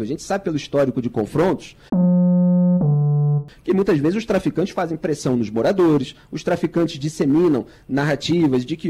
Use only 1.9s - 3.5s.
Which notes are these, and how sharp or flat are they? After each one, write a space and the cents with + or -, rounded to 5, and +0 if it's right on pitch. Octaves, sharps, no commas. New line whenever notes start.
F3 +40
D3 -5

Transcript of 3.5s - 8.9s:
que muitas vezes os traficantes fazem pressão nos moradores, os traficantes disseminam narrativas de que